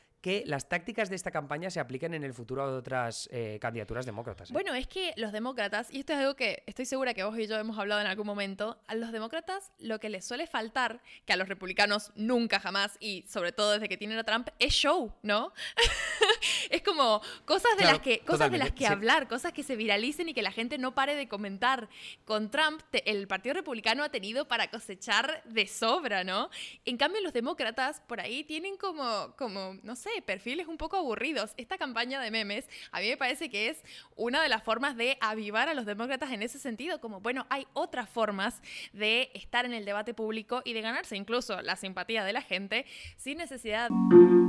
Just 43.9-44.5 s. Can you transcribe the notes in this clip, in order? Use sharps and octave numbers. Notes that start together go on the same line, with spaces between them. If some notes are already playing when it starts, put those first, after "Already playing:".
Already playing: F#3 A#3 C#4
F3